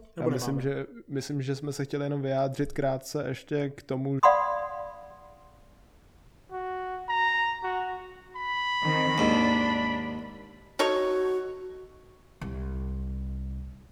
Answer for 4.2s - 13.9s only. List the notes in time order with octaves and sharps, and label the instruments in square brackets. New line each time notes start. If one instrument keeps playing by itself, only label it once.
[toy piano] D5 F5 F#5 B5 C6 D#6
[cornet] F#4
A#5
F#4
[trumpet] B5
[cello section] D#3 C4
[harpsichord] D#2 G#2 [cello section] D4
[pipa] D#4 A4 C#5 [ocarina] F#4
[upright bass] C2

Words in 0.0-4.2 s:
Nebo Já myslím že, myslím, že jsme se chtěli jenom vyjádřit krátce ještě k tomu,